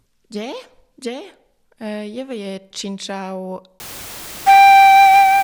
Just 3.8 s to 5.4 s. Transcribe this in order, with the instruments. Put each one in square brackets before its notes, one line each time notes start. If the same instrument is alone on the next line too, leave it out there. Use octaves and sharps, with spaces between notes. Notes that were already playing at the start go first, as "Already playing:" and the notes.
[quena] G5